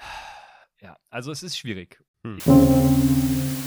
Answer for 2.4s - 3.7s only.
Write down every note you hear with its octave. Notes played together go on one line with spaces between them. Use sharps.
D#2 C#3 C4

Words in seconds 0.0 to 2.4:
Ja, also es ist schwierig. Hm.